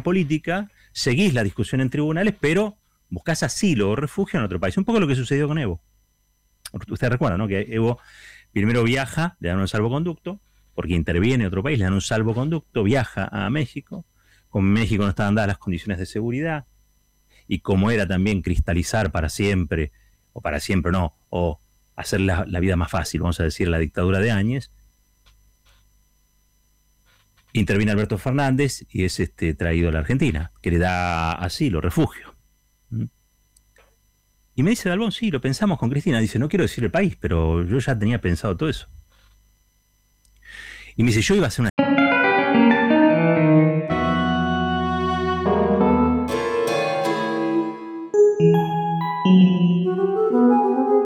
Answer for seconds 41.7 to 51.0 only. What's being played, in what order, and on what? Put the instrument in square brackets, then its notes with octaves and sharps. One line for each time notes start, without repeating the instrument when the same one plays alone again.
[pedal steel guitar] C#4
F5
B4
G4
C#4
A#3
A5
D#4
E3
D#3
[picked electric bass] E2 F3 B3 [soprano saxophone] F#4 [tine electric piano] E5
[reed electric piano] G3 [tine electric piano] G#3 A#3
[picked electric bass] D#2 [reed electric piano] B3 [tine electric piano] A4
[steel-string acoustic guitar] C#3 E4 F4 A4 A#4
D2 D#3 C#5 D5 F5 G#5
D#3 A3 E4 G#4
[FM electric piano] G#4
E3
G#5
B5
F#3
F3
[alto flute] F#4
G4
A4
B3
G#5
G4
C4
G#4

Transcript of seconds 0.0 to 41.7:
política, seguís la discusión en tribunales, pero buscás asilo o refugio en otro país. Un poco lo que sucedió con Evo. Ustedes recuerdan, ¿no? Que Evo primero viaja, le dan un salvoconducto, porque interviene en otro país, le dan un salvoconducto, viaja a México, con México no estaban dadas las condiciones de seguridad, y como era también cristalizar para siempre, o para siempre no, o hacer la, vida más fácil, vamos a decir, la dictadura de Áñez. Interviene Alberto Fernández y es este, traído a la Argentina, que le da asilo, refugio. ¿Mm? Y me dice Dalbón, sí, lo pensamos con Cristina. Dice, no quiero decir el país, pero yo ya tenía pensado todo eso. Y me dice, yo iba a hacer una